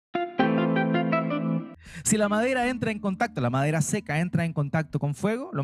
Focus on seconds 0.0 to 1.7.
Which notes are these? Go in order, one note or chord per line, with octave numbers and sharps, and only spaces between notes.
F4 F5
E3 A3 C4 G4 G5
F4 F5
G4 G5
F4 F5
E4 E5
D4 D5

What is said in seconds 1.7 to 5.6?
Si la madera entra en contacto, la madera seca entra en contacto con fuego, lo